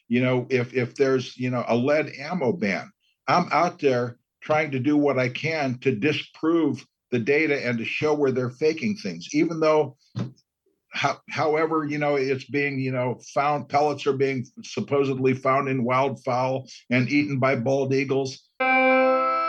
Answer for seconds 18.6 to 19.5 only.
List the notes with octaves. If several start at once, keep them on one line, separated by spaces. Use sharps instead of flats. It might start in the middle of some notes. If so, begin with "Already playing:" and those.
Already playing: C4
E4